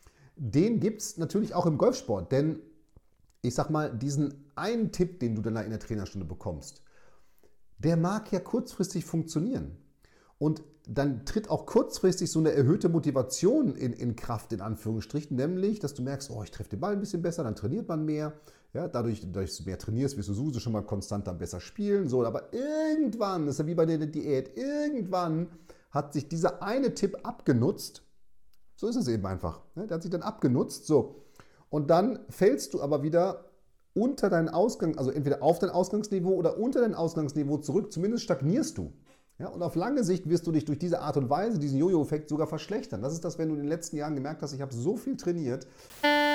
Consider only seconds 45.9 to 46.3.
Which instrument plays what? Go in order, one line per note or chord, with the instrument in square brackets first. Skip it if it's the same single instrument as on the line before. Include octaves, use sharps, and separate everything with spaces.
[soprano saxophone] D4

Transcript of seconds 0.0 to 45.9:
den gibt es natürlich auch im Golfsport. Denn ich sag mal, diesen einen Tipp, den du dann in der Trainerstunde bekommst, der mag ja kurzfristig funktionieren. Und dann tritt auch kurzfristig so eine erhöhte Motivation in, in Kraft, in Anführungsstrichen, nämlich, dass du merkst, oh, ich treffe den Ball ein bisschen besser, dann trainiert man mehr. Ja, dadurch, dass du mehr trainierst, wirst du sowieso schon mal konstanter besser spielen. So, aber irgendwann, das ist ja wie bei der Diät, irgendwann hat sich dieser eine Tipp abgenutzt. So ist es eben einfach. Der hat sich dann abgenutzt. So. Und dann fällst du aber wieder unter dein Ausgang, also entweder auf dein Ausgangsniveau oder unter dein Ausgangsniveau zurück, zumindest stagnierst du. Ja, und auf lange Sicht wirst du dich durch diese Art und Weise, diesen Jojo-Effekt sogar verschlechtern. Das ist das, wenn du in den letzten Jahren gemerkt hast, ich habe so viel trainiert,